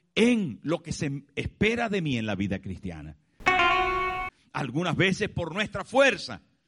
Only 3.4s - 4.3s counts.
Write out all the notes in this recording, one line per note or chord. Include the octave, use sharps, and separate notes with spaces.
F#4
F4
F#4